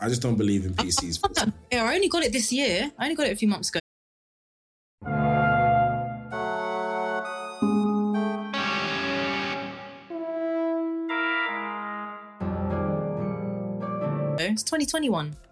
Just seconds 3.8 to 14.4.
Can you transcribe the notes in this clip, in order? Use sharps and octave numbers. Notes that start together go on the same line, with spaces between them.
D2 B2 F5
F#3 A3 F#5
D#6
G#3
A3 G5
G3 C#4
E4
E4 A#4 E5 F5 A#5 D6
G#3
B1 F2 G3
D#3 A#3 F4 F#4 G#4 D5
A#2 F3 G3 C#7
A#3 G4 C#5 D5
D3 A3 C4 D4 E4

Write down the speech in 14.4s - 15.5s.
It's 2021.